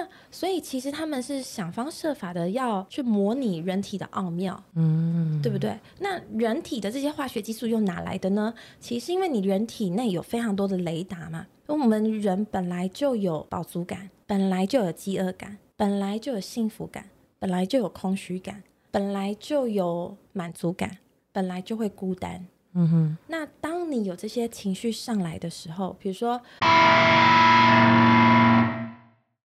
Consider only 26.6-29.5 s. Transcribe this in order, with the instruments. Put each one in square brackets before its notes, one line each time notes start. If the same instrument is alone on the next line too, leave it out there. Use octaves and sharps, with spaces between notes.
[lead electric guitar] A#2 E4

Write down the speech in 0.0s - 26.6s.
那所以其实他们是想方设法的要去模拟人体的奥妙，嗯，对不对？那人体的这些化学激素又哪来的呢？其实因为你人体内有非常多的雷达嘛。我们人本来就有饱足感，本来就有饥饿感，本来就有幸福感，本来就有空虚感，本来就有满足感，本来就会孤单。嗯哼。那当你有这些情绪上来的时候，比如说